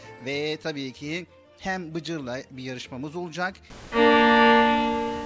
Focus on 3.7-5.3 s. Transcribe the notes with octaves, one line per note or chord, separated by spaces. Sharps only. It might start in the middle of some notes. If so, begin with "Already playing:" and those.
A#3 D4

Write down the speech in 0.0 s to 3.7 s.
Ve tabii ki hem Bıcır'la bir yarışmamız olacak.